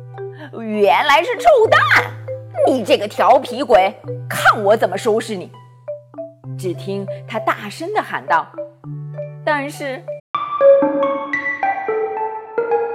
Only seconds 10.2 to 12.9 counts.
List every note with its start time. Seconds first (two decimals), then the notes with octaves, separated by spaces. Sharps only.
10.35 D6
10.61 C#5
10.82 D4
11.03 C#6
11.33 B6
11.63 G5
11.88 A4
12.17 A5
12.58 A#4
12.71 G#5